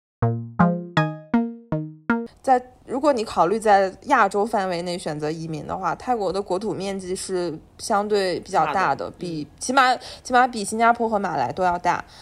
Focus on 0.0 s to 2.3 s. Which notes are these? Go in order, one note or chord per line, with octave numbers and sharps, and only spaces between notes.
A#2
F3 G#3
D#3 D#5 G#5
A#3
D#3
A#3